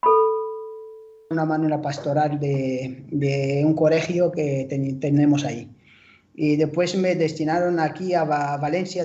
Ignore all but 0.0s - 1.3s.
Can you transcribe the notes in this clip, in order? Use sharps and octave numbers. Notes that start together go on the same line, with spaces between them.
A4 B5